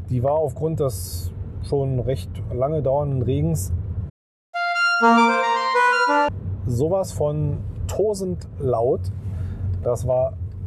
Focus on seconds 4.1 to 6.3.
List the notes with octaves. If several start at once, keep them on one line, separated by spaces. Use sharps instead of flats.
F5
F6
A#3
D6
C5
A#5
C6
B4
F6
D4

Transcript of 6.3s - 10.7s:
sowas von tosend laut. Das war